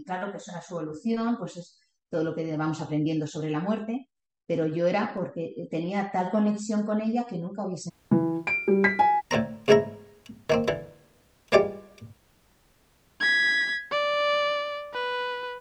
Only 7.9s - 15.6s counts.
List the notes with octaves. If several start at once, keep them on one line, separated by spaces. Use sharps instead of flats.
E3
D7
G3
B6
G#5
A2 D3 C4 A#5
E2 G#2 C#3 A3 E4 A#5
D#3 A#3 C4
D3 E3
E3 G3 G#3 F4 G4 D5
G#6 B6
D5
B4